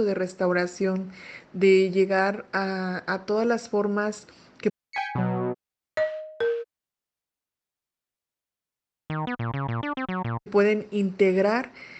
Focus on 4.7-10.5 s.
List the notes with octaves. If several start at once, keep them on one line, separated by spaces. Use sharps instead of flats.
G5 G#5 B6 C#7
B2 F#3
D#5
A#4
D#3
B3
A#2
C#3
A#2
D4
C4
F#3
A#2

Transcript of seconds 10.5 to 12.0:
pueden integrar